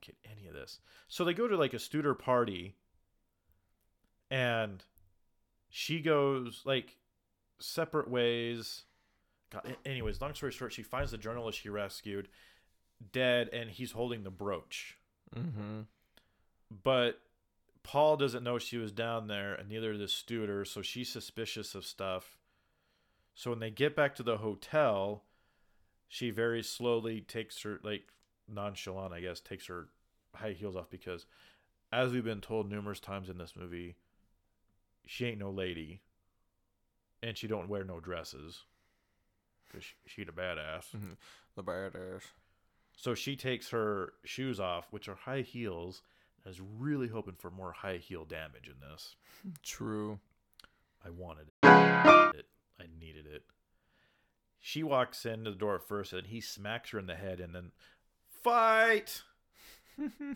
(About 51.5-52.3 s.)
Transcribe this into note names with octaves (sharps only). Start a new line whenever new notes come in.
C#3 F3 G#3 G#4 B4 F#5
D#4 F4 D#5 D6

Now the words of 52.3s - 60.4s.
it. I needed it. She walks into the door at first, and he smacks her in the head, and then fight.